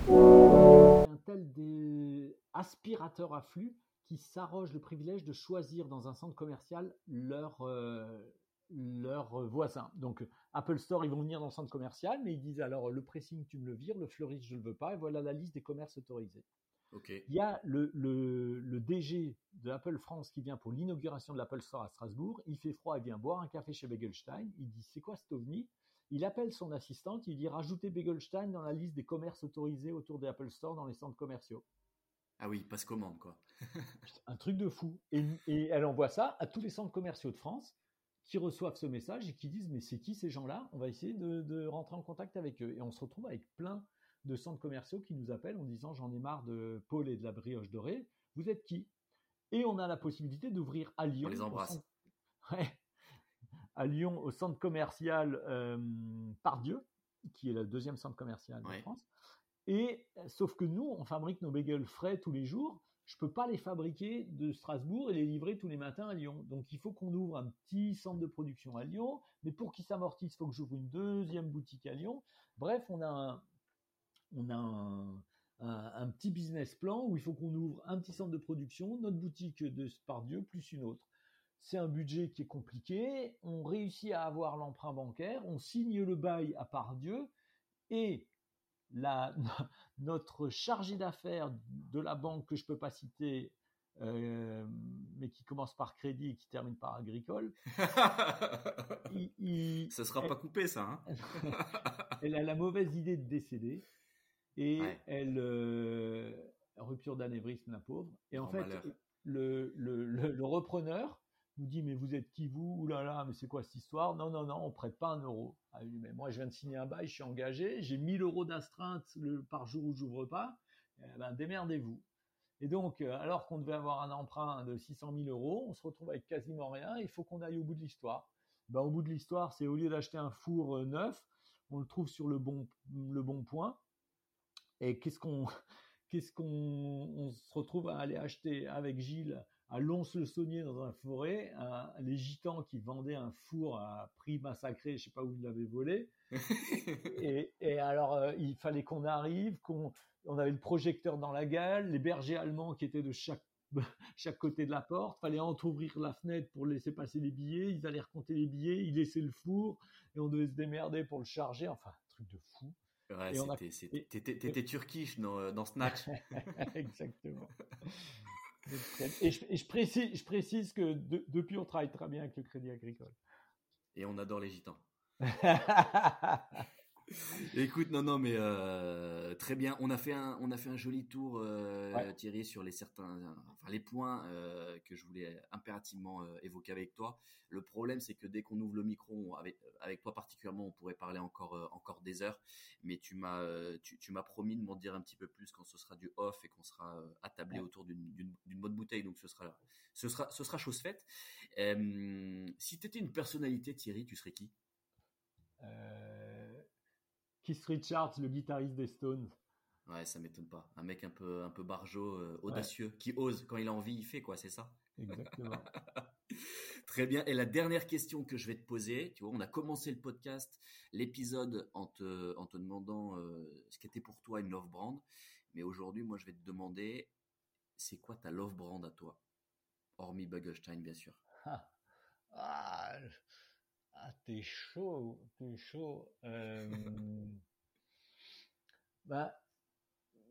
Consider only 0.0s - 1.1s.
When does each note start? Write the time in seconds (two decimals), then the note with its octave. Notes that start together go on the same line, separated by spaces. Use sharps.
0.09 B2 F#3 B3 D4 F#4
0.49 D3 F#3 A3